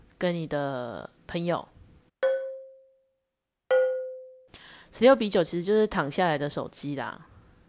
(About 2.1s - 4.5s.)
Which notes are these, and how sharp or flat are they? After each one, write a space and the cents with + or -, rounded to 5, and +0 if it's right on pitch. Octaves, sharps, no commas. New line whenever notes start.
C5 +25
C5 -25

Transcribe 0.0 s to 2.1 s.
跟你的朋友。